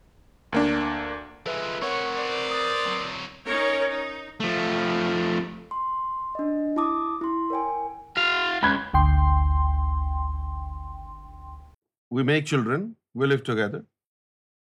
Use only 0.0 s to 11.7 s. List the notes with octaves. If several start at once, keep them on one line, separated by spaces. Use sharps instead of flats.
D2 A#3 D4
F3 G#3 A4 B4 E5
C4 A#4 C#5 F#5 C#6 G#6
B4 C5 D5
D#6 A6
F#3 C4
C#4 D#4 A#4 C#5
D#4
F3 A3
C6
D4 D#5
E4 A5 D6 D#6
E4 C6
A#4 C#5 G5 G#5
F#4 F5
C#2 B5 F#6 G#6
G#1 D2 G5 C6